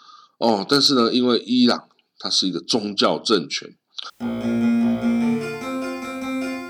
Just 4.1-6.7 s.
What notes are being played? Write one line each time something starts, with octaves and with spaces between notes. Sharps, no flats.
A#1
A#2
A#2
A#1
A#2
D3
F4
C4
F4
C4
C4
F4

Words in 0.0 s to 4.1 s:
哦，但是呢，因为伊朗它是一个宗教政权，